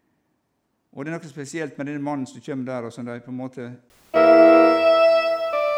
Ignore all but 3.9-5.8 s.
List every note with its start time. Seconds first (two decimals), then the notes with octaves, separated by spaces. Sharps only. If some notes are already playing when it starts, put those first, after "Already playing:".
4.14 E2 E3 A#3 E4 E5
5.53 D5